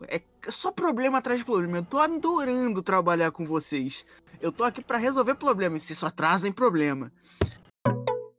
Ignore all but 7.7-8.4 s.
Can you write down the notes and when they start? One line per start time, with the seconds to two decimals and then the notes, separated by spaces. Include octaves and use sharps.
7.85 B2 G#3 B3 B4 C#5
8.07 A4 B4